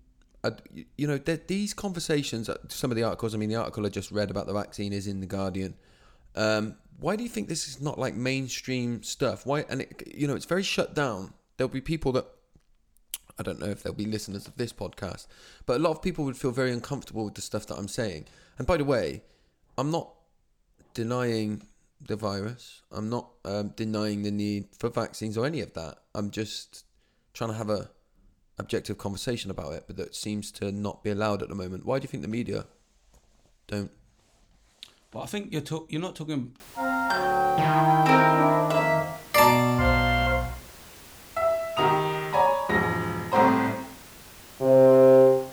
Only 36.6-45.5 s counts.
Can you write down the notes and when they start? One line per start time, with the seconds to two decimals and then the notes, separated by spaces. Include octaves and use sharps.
36.77 C4 F5 A#5
37.10 D2 F#3 G5 G6
37.58 D#3 E4
38.06 C4 A#4
38.37 D4 E4
38.70 F2 A#3 E5
39.35 B2 D5 A5 A#5 C7
39.79 B1 C5 F5 C6
41.36 E5
41.77 C#2 D#3 G4 A#5 D#6 F7
42.33 C#5 D5 G#5 A#5 B5
42.69 E1 G#2 F3 A#6
43.32 C2 A2 C4 C5 A#5
44.61 C3